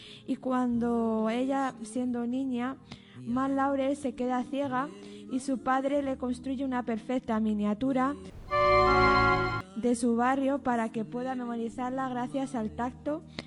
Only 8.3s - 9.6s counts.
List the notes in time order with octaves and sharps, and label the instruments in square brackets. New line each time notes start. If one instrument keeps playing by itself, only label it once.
[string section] A1 F#4 C6 [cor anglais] D5
[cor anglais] C#4